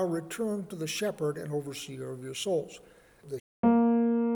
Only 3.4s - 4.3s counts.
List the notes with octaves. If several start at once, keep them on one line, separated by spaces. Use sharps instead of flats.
A#3